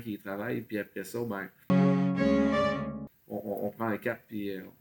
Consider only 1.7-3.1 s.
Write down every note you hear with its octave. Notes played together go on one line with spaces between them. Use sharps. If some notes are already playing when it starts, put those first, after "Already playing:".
Already playing: C#3 F#3 C#4
D2 C#3 G#3 C#4 C#5
D5